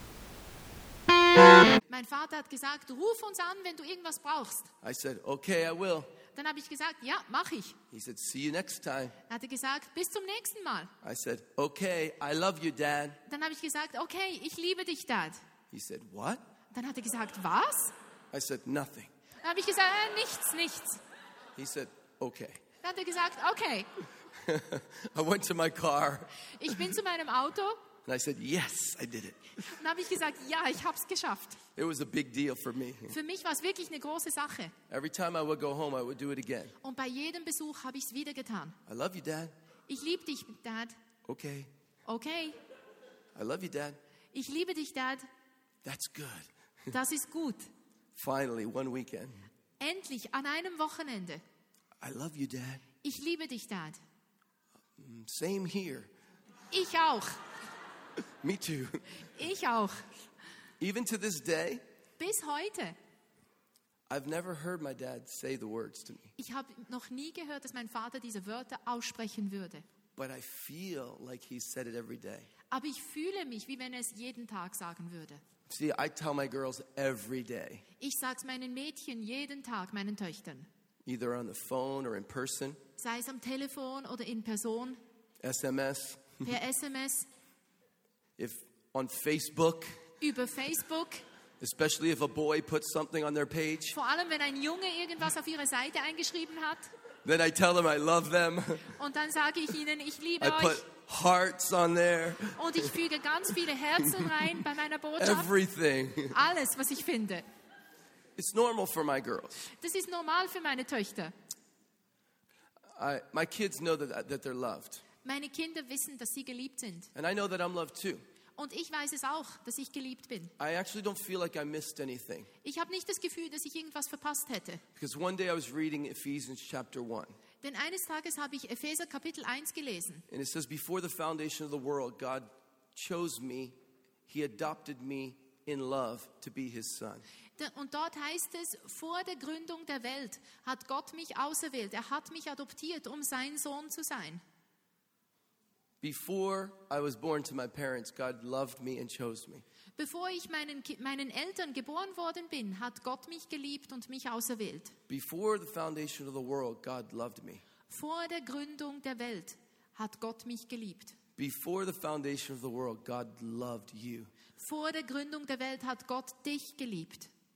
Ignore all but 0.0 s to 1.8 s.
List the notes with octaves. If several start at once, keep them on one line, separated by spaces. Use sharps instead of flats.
F4
F#3 F4 B4 A5
A3 C4